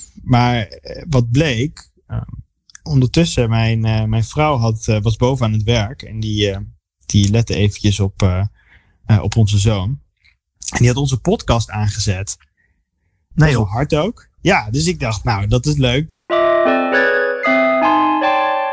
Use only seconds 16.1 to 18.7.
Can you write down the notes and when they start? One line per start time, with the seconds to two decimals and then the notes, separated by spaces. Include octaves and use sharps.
16.30 F4 D#5 E5 D6
16.65 C4 A4 D5
16.92 G#4 B4 C#5 F#6 G#6 A6
17.43 C4 E5 D#6 C7
17.82 D#4 G#5 A5 C6
18.21 C#5 D5 G5 A5 C6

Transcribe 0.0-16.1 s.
Maar eh, wat bleek, eh, ondertussen, mijn, mijn vrouw had, was boven aan het werk en die, die lette eventjes op, op onze zoon. En die had onze podcast aangezet. Nee joh. hard ook. Ja, dus ik dacht, nou, dat is leuk.